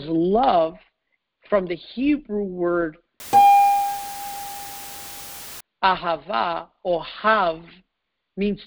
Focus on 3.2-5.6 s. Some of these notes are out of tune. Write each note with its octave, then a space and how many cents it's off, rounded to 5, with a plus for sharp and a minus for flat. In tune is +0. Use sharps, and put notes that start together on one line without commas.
G5 +45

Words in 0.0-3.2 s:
love, from the Hebrew word